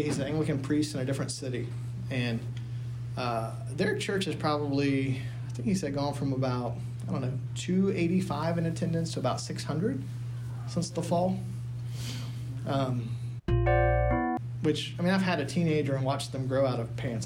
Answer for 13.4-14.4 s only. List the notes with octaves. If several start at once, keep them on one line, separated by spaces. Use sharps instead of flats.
A#1 F4
C5 D5 F#5
B3 E4